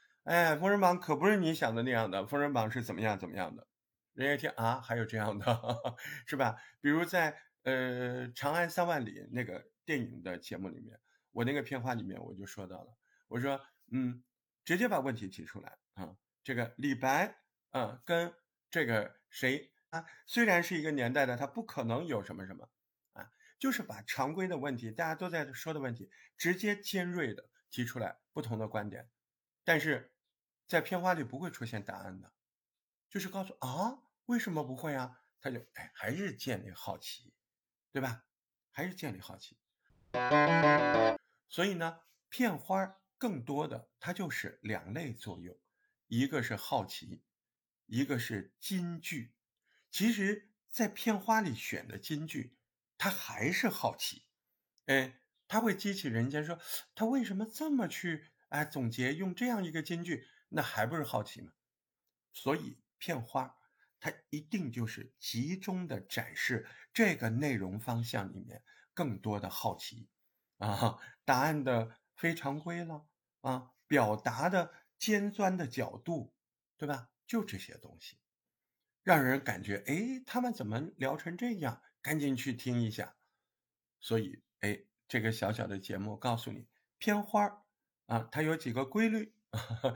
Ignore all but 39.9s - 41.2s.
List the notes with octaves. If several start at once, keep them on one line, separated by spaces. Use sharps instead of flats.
B2
D3
E3
D3
B2
A2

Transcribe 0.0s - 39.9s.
哎，《封神榜》可不是你想的那样的，《封神榜》是怎么样怎么样的，人家一听啊，还有这样的，是吧？比如在呃《长安三万里》那个电影的节目里面，我那个片花里面我就说到了，我说，嗯，直接把问题提出来啊，这个李白，嗯，跟这个谁？啊，虽然是一个年代的，他不可能有什么什么，就是把常规的问题，大家都在说的问题，直接尖锐的提出来不同的观点，但是在片花里不会出现答案的，就是告诉啊，为什么不会啊？他就哎，还是建立好奇，对吧？还是建立好奇，